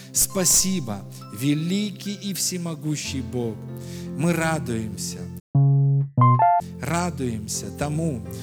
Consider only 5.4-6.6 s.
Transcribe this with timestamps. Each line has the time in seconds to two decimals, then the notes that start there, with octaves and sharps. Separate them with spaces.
5.55 C#3
6.18 B2 C6
6.39 F5 A5